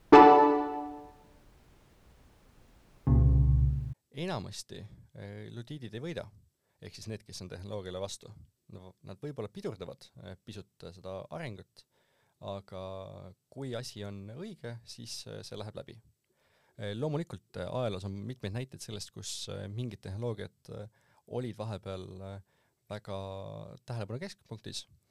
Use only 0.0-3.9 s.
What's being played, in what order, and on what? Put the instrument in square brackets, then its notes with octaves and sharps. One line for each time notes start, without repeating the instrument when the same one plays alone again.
[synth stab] D4 A4 D5 F#5 A5 B5
[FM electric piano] C2 A#2 C#3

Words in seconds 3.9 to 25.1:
enamasti äh, ludiidid ei võida, ehk siis need, kes on tehnoloogiale vastu. no nad võib-olla pidurdavad pisut seda arengut, aga kui asi on õige, siis see läheb läbi Eh, loomulikult eh, ajaloos on mitmeid näiteid sellest, kus eh, mingid tehnoloogiad olid vahepeal väga tähelepanu keskpunktis